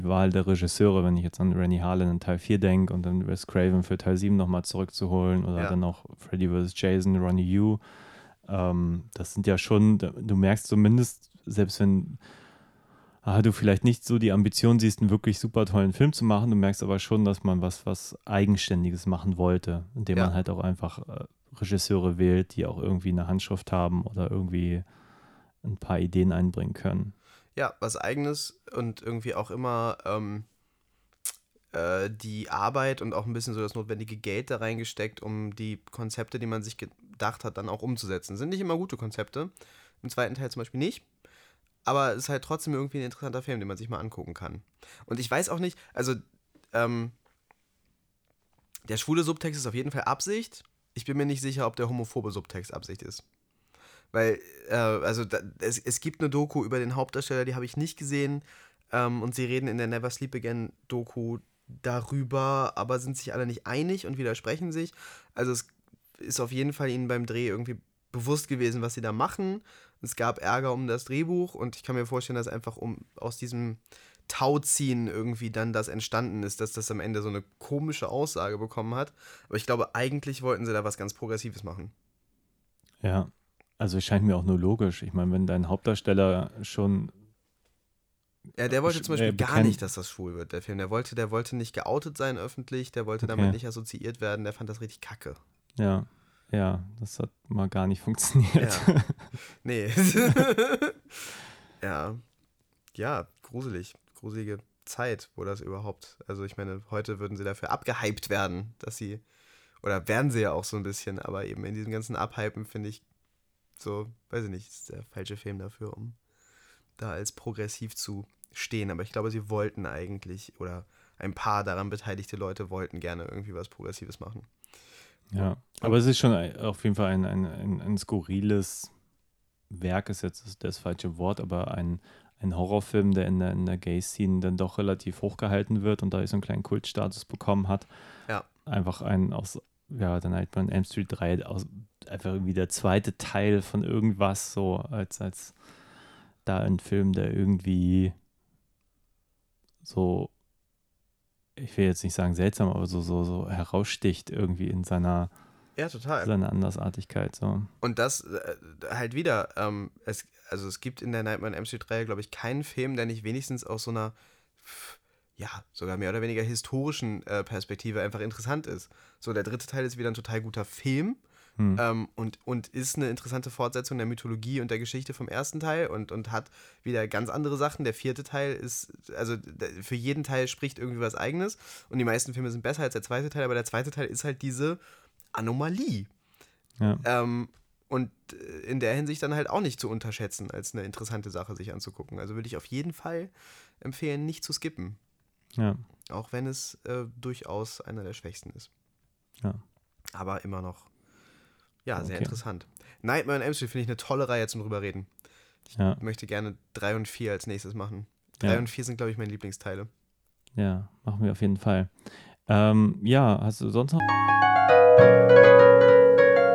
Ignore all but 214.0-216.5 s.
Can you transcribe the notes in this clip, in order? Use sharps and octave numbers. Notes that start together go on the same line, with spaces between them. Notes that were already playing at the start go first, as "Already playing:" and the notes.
Already playing: G#2 F#3 C#4 G#5
A#5 C#6
G#5
F#5
F5
B4 D#5
A#2 F#3 A#3 C#4 A#4 C#5
B4
C#5
G#4 B4
A#4
B4
A#4
A#4 C#5
F5